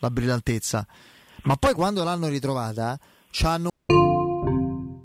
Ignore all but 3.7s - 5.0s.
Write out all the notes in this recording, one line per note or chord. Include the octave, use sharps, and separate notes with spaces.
G1 F2 D3 F4
G1 F2 C3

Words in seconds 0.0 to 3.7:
la brillantezza. Ma poi quando l'hanno ritrovata, hanno